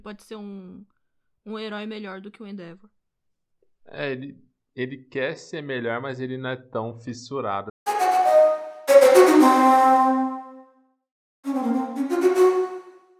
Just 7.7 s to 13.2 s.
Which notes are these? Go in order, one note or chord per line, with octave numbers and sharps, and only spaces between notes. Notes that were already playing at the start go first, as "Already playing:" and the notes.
G#5
F#5
F#5
D#5
C#5
C5
F#4
D#4
C4
C#4
C4
A#3
C4
C#4
F4
F#4
F#4